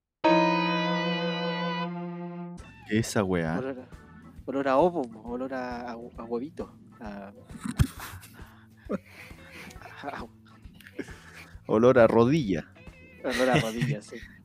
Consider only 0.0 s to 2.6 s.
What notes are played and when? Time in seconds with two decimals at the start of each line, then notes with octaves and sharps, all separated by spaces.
0.24 F3 D#4 E4 B4 C#5 D#5 A#5